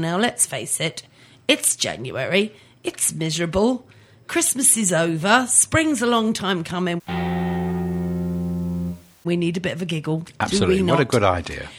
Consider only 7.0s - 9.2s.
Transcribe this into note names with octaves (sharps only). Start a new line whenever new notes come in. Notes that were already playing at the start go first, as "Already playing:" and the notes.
F2 F#4 A4 G5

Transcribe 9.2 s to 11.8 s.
We need a bit of a giggle. Absolutely. What a good idea.